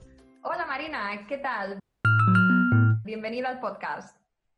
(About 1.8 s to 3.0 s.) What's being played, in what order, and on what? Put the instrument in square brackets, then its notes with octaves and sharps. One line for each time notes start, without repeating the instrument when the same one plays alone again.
[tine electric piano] A2 F6
E6
F#3
F6
B3
A2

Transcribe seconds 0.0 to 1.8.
Hola Marina, ¿qué tal?